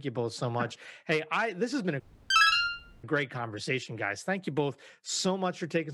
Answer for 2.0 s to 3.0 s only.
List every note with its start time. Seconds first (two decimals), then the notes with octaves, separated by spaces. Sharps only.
2.30 G6
2.36 E6
2.41 G#6
2.47 E6
2.52 F6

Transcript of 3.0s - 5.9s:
great conversation, guys. Thank you both so much for taking